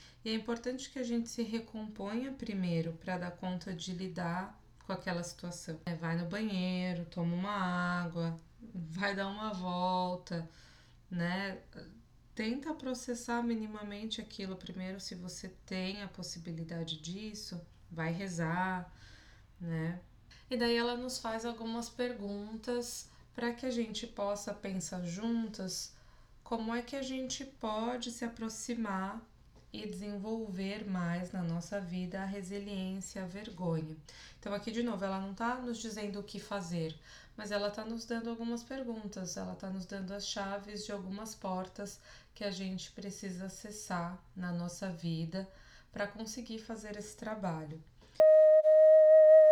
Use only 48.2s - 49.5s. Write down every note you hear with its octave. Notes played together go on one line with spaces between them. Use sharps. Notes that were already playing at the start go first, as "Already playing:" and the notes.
Already playing: D#5
D#5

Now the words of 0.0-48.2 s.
E é importante que a gente se recomponha primeiro para dar conta de lidar com aquela situação. É, vai no banheiro, toma uma água, vai dar uma volta, né? Tenta processar minimamente aquilo primeiro, se você tem a possibilidade disso, vai rezar né? E daí ela nos faz algumas perguntas para que a gente possa pensar juntas como é que a gente pode se aproximar e desenvolver mais na nossa vida a resiliência, a vergonha. Então, aqui de novo, ela não está nos dizendo o que fazer, mas ela está nos dando algumas perguntas, ela está nos dando as chaves de algumas portas que a gente precisa acessar na nossa vida para conseguir fazer esse trabalho.